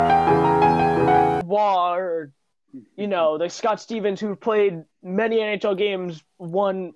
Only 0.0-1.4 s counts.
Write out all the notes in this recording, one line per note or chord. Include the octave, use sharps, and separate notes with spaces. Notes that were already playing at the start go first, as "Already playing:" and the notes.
Already playing: E2 F5
G5
C#3 E3 G#5
A#5
E2 G#5
G5
C#3 E3
F#5
G5